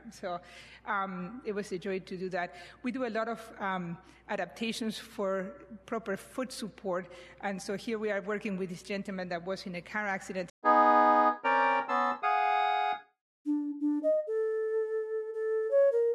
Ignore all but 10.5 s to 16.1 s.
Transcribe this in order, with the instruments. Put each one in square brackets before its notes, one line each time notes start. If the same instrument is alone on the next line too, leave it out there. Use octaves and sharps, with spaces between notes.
[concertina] B3 D#4 G#4
C4 C#4 A#4 D5 G5 A#5
B3 C#4 A5 C6 E6
G#4 F5 F#5 D#6
[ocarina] D4
D4
D#5
A4
A4
C#5
A#4